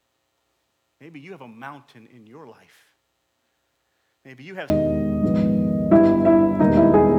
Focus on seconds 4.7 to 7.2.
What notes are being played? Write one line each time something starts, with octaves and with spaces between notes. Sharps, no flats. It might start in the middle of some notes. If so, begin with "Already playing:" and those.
Already playing: E1 D#2 D#3 G#3 D#4 D#5
A#1 G#2 D#3 G#3 B3
G1 G2 G3 E4 E5
E4 E5
E1 D#2 D#3 G3 A#3 D#4 D#5
E4 E5
G#4 G#5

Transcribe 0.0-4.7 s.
Maybe you have a mountain in your life. Maybe you have